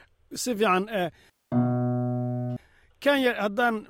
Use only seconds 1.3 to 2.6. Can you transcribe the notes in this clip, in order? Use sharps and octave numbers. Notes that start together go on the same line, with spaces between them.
B2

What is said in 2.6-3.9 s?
kenya haddaan